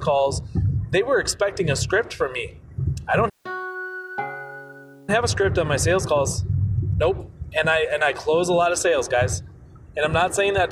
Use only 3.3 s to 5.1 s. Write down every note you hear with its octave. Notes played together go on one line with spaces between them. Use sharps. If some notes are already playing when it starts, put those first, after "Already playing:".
F#4 F#6
C#3 F#5 G#5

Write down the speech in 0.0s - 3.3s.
calls? They were expecting a script from me. I don't